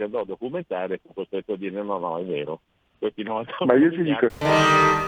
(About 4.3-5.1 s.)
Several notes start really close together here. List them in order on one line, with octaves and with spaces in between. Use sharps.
D3 D#3 G3